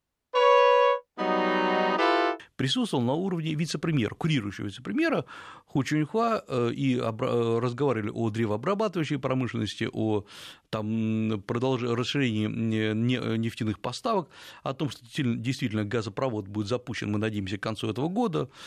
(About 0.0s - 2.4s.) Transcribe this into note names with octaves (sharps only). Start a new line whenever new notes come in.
B4 C#5
F#3 G3 B3 D#4
E4 F4 G4 A4 B4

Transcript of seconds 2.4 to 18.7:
присутствовал на уровне вице-премьера, курирующего вице-премьера Ху Чуньхуа, э, и э, разговаривали о древообрабатывающей промышленности, о там, продолж... расширении нефтяных поставок, о том, что действительно газопровод будет запущен, мы надеемся, к концу этого года,